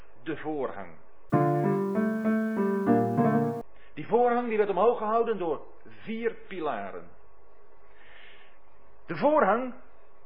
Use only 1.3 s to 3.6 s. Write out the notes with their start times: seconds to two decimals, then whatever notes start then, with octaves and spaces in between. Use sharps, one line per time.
1.32 D3 D4 F4
1.63 G3
1.95 A3
2.25 A3
2.57 G3
2.86 A#2 A#3 D4
3.17 D3 A#3
3.24 A3
3.33 A#3